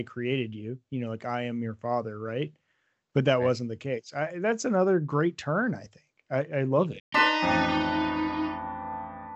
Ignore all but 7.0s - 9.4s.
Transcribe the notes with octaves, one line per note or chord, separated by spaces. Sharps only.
D4 D#4 B4 C6 B6 E7
A1 F2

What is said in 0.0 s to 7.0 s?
created you, you know, like I am your father, right? But that Right. wasn't the case. I, that's another great turn. I think I, I love it.